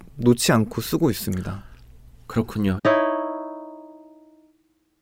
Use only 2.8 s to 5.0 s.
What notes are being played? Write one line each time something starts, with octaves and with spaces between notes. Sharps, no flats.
D#4 E4 C#5